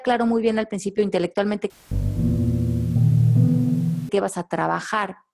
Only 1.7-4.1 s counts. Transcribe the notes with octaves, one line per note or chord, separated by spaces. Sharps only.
G1
E2 A#2
A#2 D#3
B2 D3 E3 B3